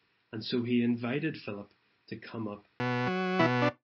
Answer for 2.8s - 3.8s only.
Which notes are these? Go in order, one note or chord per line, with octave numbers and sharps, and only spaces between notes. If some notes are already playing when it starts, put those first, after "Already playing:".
Already playing: B2
F#3
B2 E3 E4
D4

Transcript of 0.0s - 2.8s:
And so he invited Philip to come up